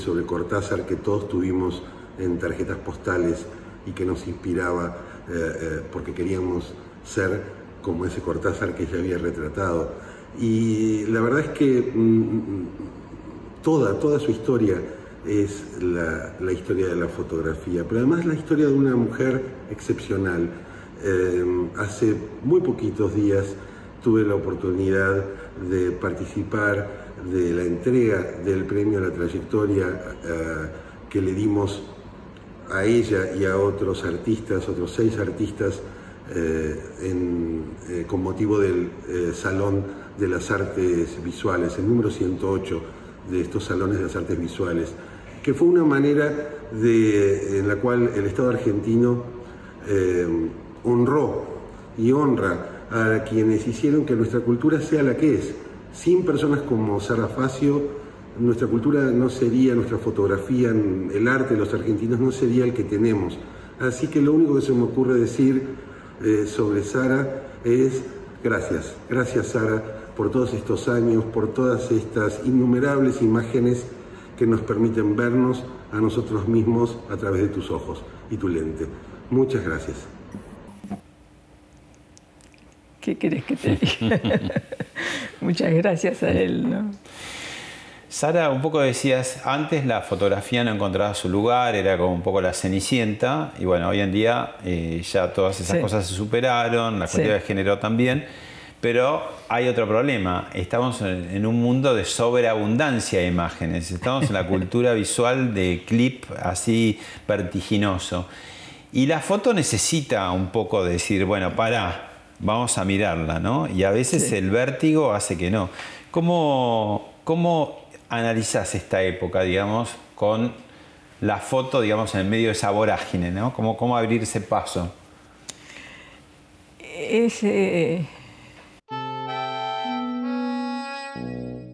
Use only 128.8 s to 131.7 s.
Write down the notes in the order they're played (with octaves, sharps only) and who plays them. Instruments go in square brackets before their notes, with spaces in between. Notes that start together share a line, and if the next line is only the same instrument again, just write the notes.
[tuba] C3 [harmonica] A4
[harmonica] A4 E5 G5
[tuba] B3
[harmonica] C#4
[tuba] B1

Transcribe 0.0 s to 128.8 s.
sobre Cortázar que todos tuvimos en tarjetas postales y que nos inspiraba eh, eh, porque queríamos ser como ese Cortázar que ella había retratado. Y la verdad es que mm, mm, toda, toda su historia es la, historia de la fotografía, pero además la historia de una mujer excepcional. Eh, hace muy poquitos días tuve la oportunidad de participar de la entrega del premio a la trayectoria eh, que le dimos a ella y a otros artistas, otros seis artistas, eh, con motivo del Salón de las Artes Visuales, el número 108 de estos salones de las artes visuales, que fue una manera de, en la cual el Estado argentino eh, honró y honra a quienes hicieron que nuestra cultura sea la que es. Sin personas como Sara Facio, nuestra cultura no sería, nuestra fotografía, el arte de los argentinos no sería el que tenemos. Así que lo único que se me ocurre decir eh, sobre Sara es gracias, gracias Sara por todos estos años, por todas estas innumerables imágenes que nos permiten vernos a nosotros mismos a través de tus ojos y tu lente. Muchas gracias. ¿Qué querés que te diga? Muchas gracias a él. ¿no? Sara, un poco decías, antes la fotografía no encontraba su lugar, era como un poco la cenicienta, y bueno, hoy en día eh, ya todas esas cosas se superaron, la cuestión de género también. Pero hay otro problema, estamos en un mundo de sobreabundancia de imágenes, estamos en la cultura visual de clip así vertiginoso. Y la foto necesita un poco decir, bueno, para, vamos a mirarla, ¿no? Y a veces el vértigo hace que no. ¿Cómo, ¿Cómo analizás esta época, digamos, con la foto, digamos, en medio de esa vorágine, ¿no? ¿Cómo, cómo abrir ese paso? Es,